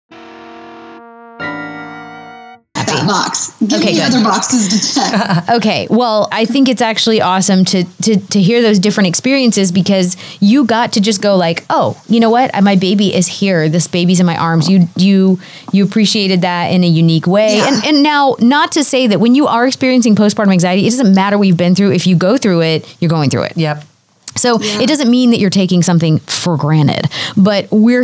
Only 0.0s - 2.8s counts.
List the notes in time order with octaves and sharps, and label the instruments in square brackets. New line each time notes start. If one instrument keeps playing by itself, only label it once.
[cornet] A#3 [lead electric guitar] E4 F#4
[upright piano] A1 D4 B5 [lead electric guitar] F#5 [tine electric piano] F6 A#6 B6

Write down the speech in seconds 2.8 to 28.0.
happy. That box. Give Okay, me good. other boxes to check. Okay, well, I think it's actually awesome to to to hear those different experiences because you got to just go like, oh, you know what? My baby is here. This baby's in my arms. You you you appreciated that in a unique way. Yeah. And and now, not to say that when you are experiencing postpartum anxiety, it doesn't matter what you've been through. If you go through it, you're going through it. Yep. So it doesn't mean that you're taking something for granted, but we're